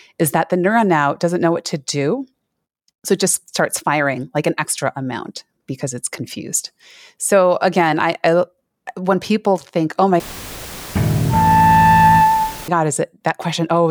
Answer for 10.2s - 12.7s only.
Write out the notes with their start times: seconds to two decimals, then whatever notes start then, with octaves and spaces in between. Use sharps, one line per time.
10.95 D#1 G#2 C#3
11.33 A1 F#2 A5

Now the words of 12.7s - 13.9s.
God, is it that question? Oh,